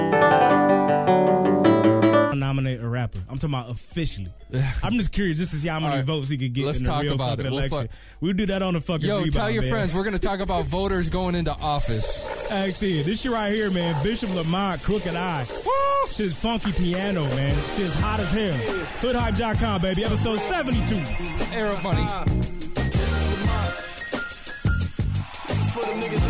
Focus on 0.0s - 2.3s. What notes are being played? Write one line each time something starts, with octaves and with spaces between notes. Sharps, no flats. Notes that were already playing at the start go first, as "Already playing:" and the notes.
Already playing: G2 E3
D3 A4
D4
D3 C4
B3
G2 D4
G3
D3
F#3
G2
G2
A2 E4
A2
A2 E4
D4